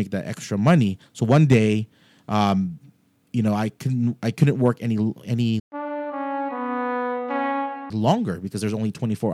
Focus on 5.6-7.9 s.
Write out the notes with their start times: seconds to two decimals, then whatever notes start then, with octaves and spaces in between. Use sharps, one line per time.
5.73 D4
6.12 C#4
6.51 B3
7.30 C#4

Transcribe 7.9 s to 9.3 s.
longer because there's only 24